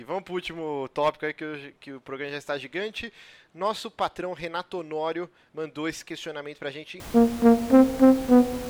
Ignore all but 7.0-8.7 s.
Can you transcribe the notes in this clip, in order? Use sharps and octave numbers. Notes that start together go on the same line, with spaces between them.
A#3
A#3
C4
C4
B3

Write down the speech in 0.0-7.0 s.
Vamos pro último tópico aí que, eu- que o programa já está gigante. Nosso patrão Renato Honório mandou esse questionamento pra gente.